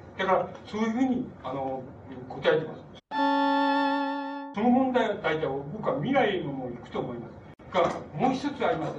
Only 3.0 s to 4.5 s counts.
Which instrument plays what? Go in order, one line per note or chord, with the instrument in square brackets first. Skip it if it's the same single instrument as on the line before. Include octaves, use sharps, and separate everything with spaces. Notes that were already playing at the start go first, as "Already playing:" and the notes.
[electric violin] C#4 A5